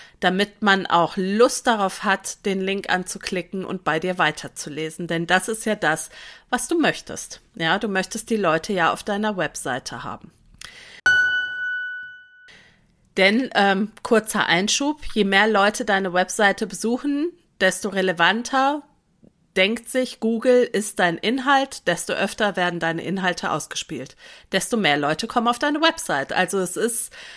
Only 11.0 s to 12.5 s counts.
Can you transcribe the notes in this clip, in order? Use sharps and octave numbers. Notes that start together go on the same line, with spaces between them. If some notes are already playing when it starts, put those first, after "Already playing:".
F#6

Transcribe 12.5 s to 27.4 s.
Denn ähm, kurzer Einschub, je mehr Leute deine Webseite besuchen, desto relevanter denkt sich, Google ist dein Inhalt, desto öfter werden deine Inhalte ausgespielt. Desto mehr Leute kommen auf deine Website. Also es ist